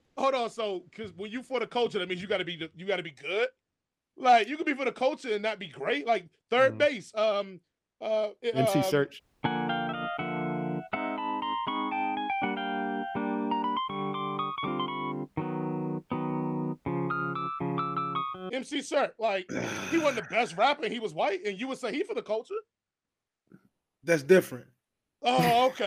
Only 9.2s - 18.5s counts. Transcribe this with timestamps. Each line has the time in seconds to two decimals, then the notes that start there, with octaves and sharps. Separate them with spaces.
9.44 D3 F3 A#3 F#5 G#5
9.69 F5 G5
9.89 E5
9.94 D#5 F5
10.19 D3 F3 A#3 E5 F#5
10.93 G#3 C4 D#4 E5 F#5
11.18 A5 B5
11.42 A#5 C6
11.67 G#3 C4 D#4 B5 C#6
11.91 G5 A5
12.17 G#5
12.30 G5
12.42 G3 A#3 D4 F#5
12.57 F5 G5
13.15 G3 A#3 D4
13.51 A#5
13.64 B5
13.77 C6
13.89 D3 G3 C#6
14.14 C6 D6
14.39 C#6 D#6
14.58 C#6
14.63 D3 G3 C4 F4 D6
14.80 C6
14.88 B5 C#6
15.37 D#3 F#3 B3
16.12 D#3 F#3 B3
16.86 C#3 F3
17.10 D#6 F6
17.35 D6 E6
17.60 C#3 F3
17.78 D6 E6
17.97 D6 E6
18.15 C#6 D#6
18.34 F#3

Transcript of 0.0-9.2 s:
Hold on, so because when you for the culture, that means you got to be the- you got to be good. Like you could be for the culture and not be great. Like 3rd Mhm. Bass, um, uh, MC um, Search.